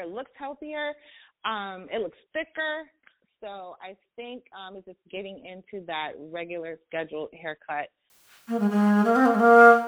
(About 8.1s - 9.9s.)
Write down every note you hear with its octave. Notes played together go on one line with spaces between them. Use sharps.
A#3
G#3
G#3
A#3
C4
A#3
G#3
A#3